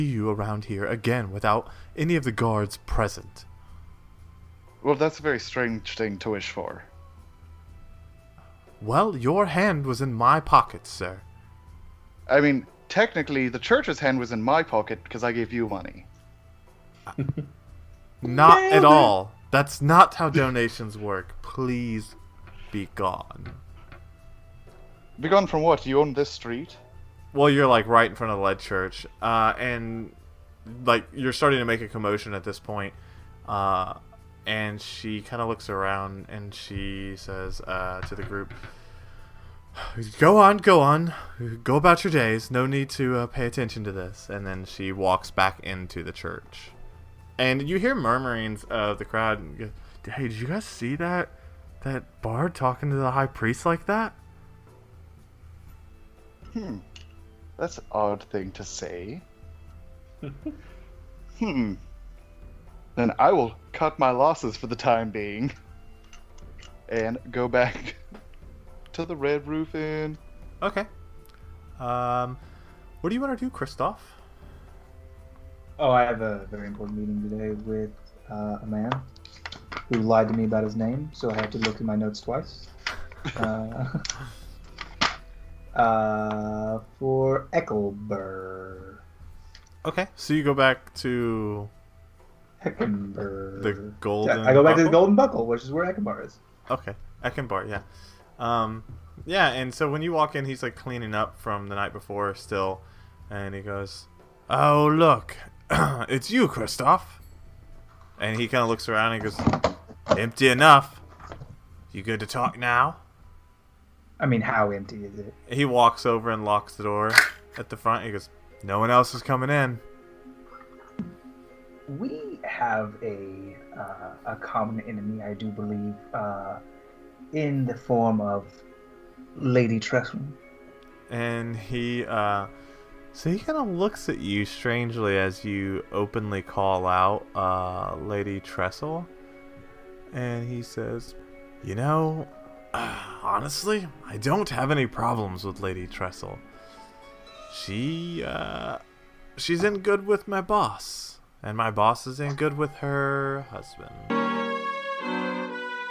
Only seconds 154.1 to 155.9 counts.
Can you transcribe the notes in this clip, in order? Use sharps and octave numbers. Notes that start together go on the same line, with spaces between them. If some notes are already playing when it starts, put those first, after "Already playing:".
Already playing: D#3 G3 A#3 C#4 C#5
F#3 B3 D4 C5
B4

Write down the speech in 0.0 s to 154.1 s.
you around here again without any of the guards present." Well, that's a very strange thing to wish for. Well, your hand was in my pocket, sir. I mean, technically, the church's hand was in my pocket because I gave you money. Not at it. all. That's not how donations work. Please be gone. Be gone from what? You own this street? Well, you're like right in front of the lead church, uh, and like you're starting to make a commotion at this point. Uh, and she kind of looks around and she says uh, to the group, "Go on, go on, go about your days. No need to uh, pay attention to this." And then she walks back into the church, and you hear murmurings of the crowd. and you go, Hey, did you guys see that that bard talking to the high priest like that? Hmm. That's an odd thing to say. hmm. Then I will cut my losses for the time being. And go back to the Red Roof Inn. Okay. Um, what do you want to do, Kristoff? oh, I have a very important meeting today with uh, a man who lied to me about his name, so I had to look through my notes twice. Uh, uh, for Eckelberg. Okay, so you go back to Eckenberg. the golden. I go back to the Buckle? Golden Buckle, which is where Eckenbar is. Okay, Eckenbar, yeah. Um, yeah, and so when you walk in, he's like cleaning up from the night before still, and he goes, "Oh look, it's you, Kristoff." And he kind of looks around and goes, "Empty enough. You good to talk now?" I mean, how empty is it? He walks over and locks the door at the front. He goes, "No one else is coming in." We have a uh, a common enemy, I do believe, uh, in the form of Lady Tressel. and he uh so he kind of looks at you strangely as you openly call out uh lady Tressel. and he says you know honestly i don't have any problems with lady Tressel. she uh she's in good with my boss and my boss is in good with her husband